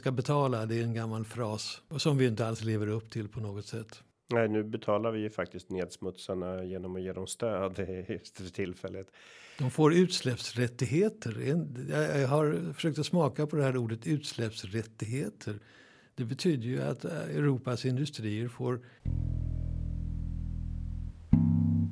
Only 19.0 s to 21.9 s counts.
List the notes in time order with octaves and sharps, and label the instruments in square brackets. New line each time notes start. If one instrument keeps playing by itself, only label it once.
[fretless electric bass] E1
G2 E3 A#3 C4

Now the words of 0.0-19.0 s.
ska betala. Det är en gammal fras som vi inte alls lever upp till på något sätt. Nej, nu betalar vi ju faktiskt nedsmutsarna genom att ge dem stöd just för tillfället. De får utsläppsrättigheter. Jag har försökt att smaka på det här ordet utsläppsrättigheter. Det betyder ju att eh, Europas industrier får